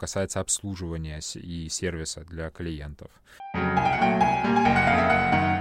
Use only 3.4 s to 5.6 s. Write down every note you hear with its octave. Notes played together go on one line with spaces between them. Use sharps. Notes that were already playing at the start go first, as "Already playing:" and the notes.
Already playing: G5
F2 C#3 F#3
C2 G#5
G5
F#5
A#2 F#3 A3 G5
C2 G#5
A#2 G3 A#3
G#5
F#1 G5
F#5
F2 C#3 F5
E5
F#1 F#5
F#2 D#3 F#5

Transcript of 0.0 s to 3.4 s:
касается обслуживания и сервиса для клиентов.